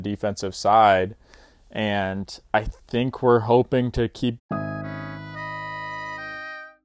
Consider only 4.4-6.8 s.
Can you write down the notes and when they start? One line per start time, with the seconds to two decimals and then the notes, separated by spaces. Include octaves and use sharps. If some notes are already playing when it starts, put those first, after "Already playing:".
4.51 G#1 E5 G#5 D#6
4.83 C#4 B4
5.36 D#5 B5
6.18 G5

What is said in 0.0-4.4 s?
defensive side. And I think we're hoping to keep